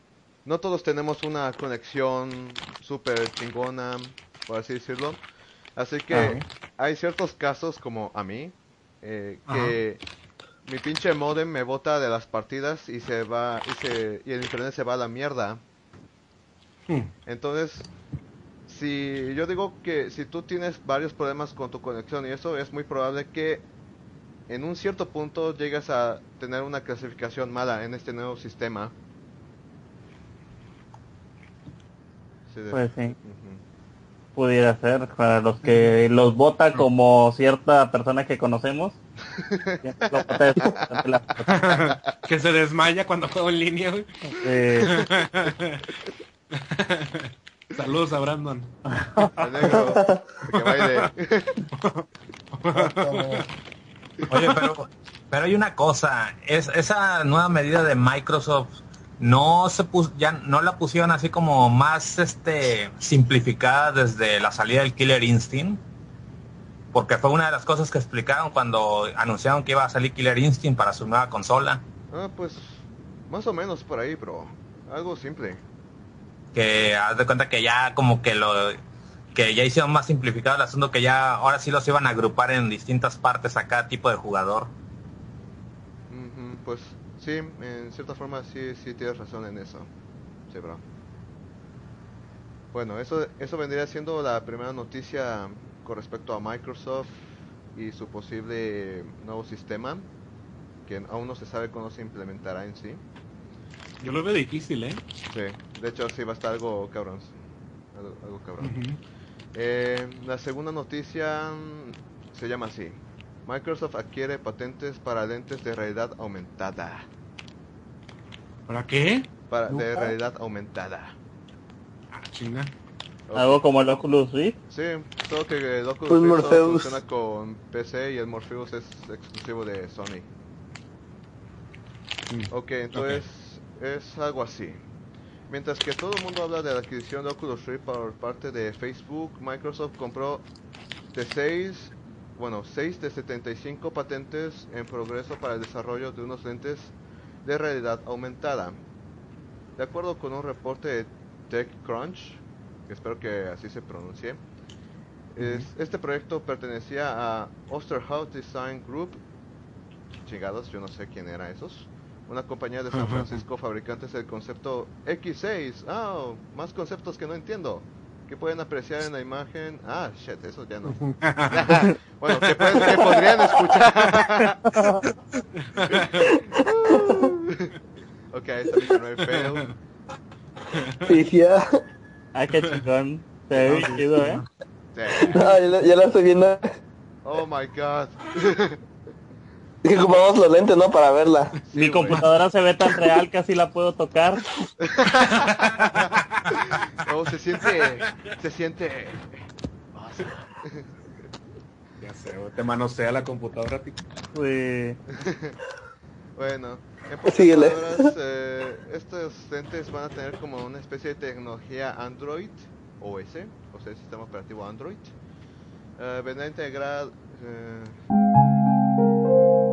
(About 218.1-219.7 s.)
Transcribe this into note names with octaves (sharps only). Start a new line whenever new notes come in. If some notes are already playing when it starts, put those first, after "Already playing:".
Already playing: G#3 C4 F5 G5
C#3 G#5
C4 G5
G#3 A#4
C5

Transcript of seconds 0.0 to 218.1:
no todos tenemos una conexión súper chingona, por así decirlo. Así que hay ciertos casos como a mí eh, que mi pinche modem me bota de las partidas y se va y, se, y el internet se va a la mierda. Hmm. Entonces, si yo digo que si tú tienes varios problemas con tu conexión y eso es muy probable que en un cierto punto llegues a tener una clasificación mala en este nuevo sistema. Sí, de- Pues sí. Pudiera ser para los que los vota como cierta persona que conocemos. Que se desmaya cuando juego en línea. güey. eh, Saludos a Brandon. El negro, que baile. Oye, pero, pero hay una cosa, es esa nueva medida de Microsoft no se pus- ya no la pusieron así como más este simplificada desde la salida del Killer Instinct. Porque fue una de las cosas que explicaron cuando anunciaron que iba a salir Killer Instinct para su nueva consola. Ah, pues más o menos por ahí, bro. Algo simple. que haz de cuenta que ya como que lo que ya hicieron más simplificado el asunto que ya ahora sí los iban a agrupar en distintas partes a cada tipo de jugador. Pues sí, en cierta forma sí, sí tienes razón en eso. Sí, bro. Bueno, eso, eso vendría siendo la primera noticia con respecto a Microsoft y su posible nuevo sistema, que aún no se sabe cuándo se implementará en sí. Yo lo veo difícil, ¿eh? Sí, de hecho sí va a estar algo cabrón. Algo, algo cabrón. Eh, la segunda noticia se llama así. Microsoft adquiere patentes para lentes de realidad aumentada. ¿Para qué? Para, de realidad aumentada. Ah, chinga. Algo como el Oculus Rift. Sí, solo que el Oculus Pues Rift solo Morpheus. funciona con PC y el Morpheus es exclusivo de Sony. Mm. Ok, entonces es algo así. Mientras que todo el mundo habla de la adquisición de Oculus Rift por parte de Facebook, Microsoft compró de 6, bueno, 6 de 75 patentes en progreso para el desarrollo de unos lentes de realidad aumentada. De acuerdo con un reporte de TechCrunch, que espero que así se pronuncie, es- este proyecto pertenecía a Osterhout Design Group, chingados, yo no sé quién era esos, una compañía de San. Francisco fabricantes del concepto X6, ah, más conceptos que no entiendo, que pueden apreciar en la imagen, ah, shit, eso ya no. bueno, que, pueden- que podrían escuchar. ok, esta vez no hay pedo. Sí, ya. Ah, qué chingón. Se ve chido, ¿eh? Sí. Ah, ya, la- ya la estoy viendo. Oh my god. Es que ocupamos los lentes, ¿no? Para verla. Mi computadora se ve tan real que así la puedo tocar. No, se siente, se siente. Ya sé, te manosea la computadora, tío. Sí. Bueno, en pocas Síguele. palabras, eh, estos lentes van a tener como una especie de tecnología Android OS, o sea, el sistema operativo Android. Eh, vendrá a integrar, eh,